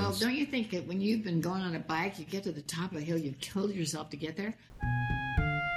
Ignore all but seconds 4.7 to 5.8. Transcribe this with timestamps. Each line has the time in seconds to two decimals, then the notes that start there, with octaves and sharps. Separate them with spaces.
4.82 B2 G#5
5.10 C3
5.37 D3 F5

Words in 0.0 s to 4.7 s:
Well, don't you think that when you've been going on a bike, you get to the top of the hill, you've killed yourself to get there,